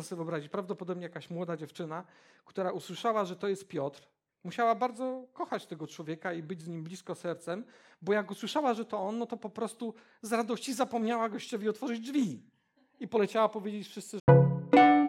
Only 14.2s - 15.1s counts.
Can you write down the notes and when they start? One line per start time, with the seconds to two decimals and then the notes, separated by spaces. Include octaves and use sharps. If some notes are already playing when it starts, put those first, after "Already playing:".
14.28 C#3 F3 B4
14.73 D4 B4 F#5